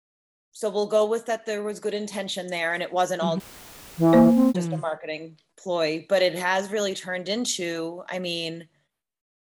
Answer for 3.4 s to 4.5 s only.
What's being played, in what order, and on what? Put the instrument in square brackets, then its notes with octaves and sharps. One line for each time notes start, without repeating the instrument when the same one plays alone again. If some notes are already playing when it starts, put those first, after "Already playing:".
[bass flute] E3
[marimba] A#3 C5
[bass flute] C4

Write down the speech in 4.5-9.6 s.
just a mm-hmm. marketing ploy but it has really turned into i mean